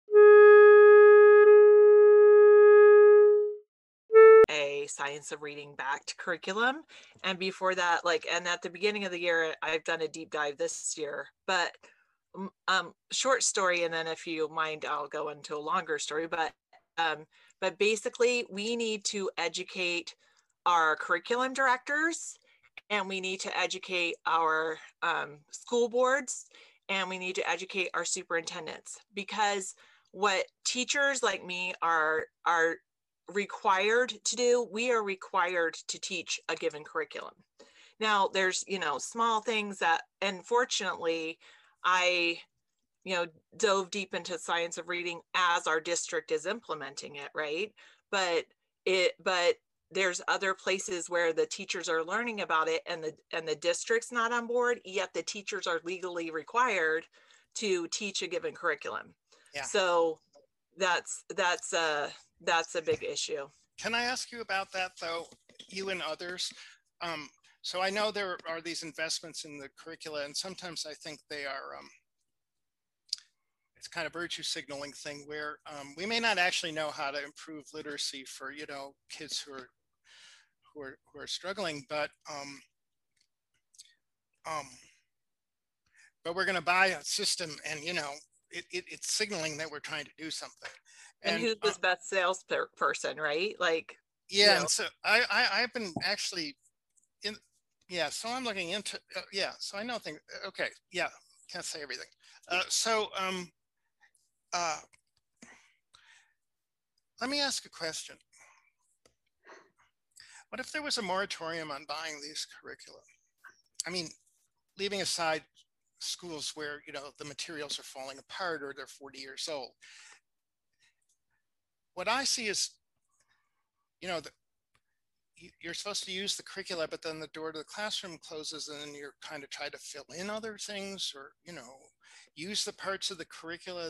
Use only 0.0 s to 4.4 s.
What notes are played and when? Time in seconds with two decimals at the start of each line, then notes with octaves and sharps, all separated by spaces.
0.10 G#4
1.45 G#4
4.12 A4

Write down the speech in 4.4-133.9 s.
a science of reading backed curriculum and before that like and at the beginning of the year i've done a deep dive this year but um short story and then if you mind i'll go into a longer story but um but basically we need to educate our curriculum directors and we need to educate our um, school boards and we need to educate our superintendents because what teachers like me are are required to do we are required to teach a given curriculum. Now there's you know small things that unfortunately i you know dove deep into science of reading as our district is implementing it right? But it but there's other places where the teachers are learning about it and the and the district's not on board yet the teachers are legally required to teach a given curriculum yeah. so that's that's a that's a big issue. Can i ask you about that though? You and others? Um, so i know there are these investments in the curricula and sometimes i think they are um, it's kind of virtue signaling thing where um, we may not actually know how to improve literacy for you know kids who are who are, who are struggling, but um, um, but we're going to buy a system, and you know, it, it, it's signaling that we're trying to do something. And, and who's the uh, best salesperson, right? Like, yeah. You know. And so I, I I've been actually in, yeah. So I'm looking into uh, yeah. So I know things. Okay, yeah. Can't say everything. Uh, so um, uh, let me ask a question. What if there was a moratorium on buying these curricula? I mean, leaving aside schools where you know the materials are falling apart or they're 40 years old. What I see is, you know, the, you're supposed to use the curricula, but then the door to the classroom closes and then you're kind of trying to fill in other things or, you know, use the parts of the curricula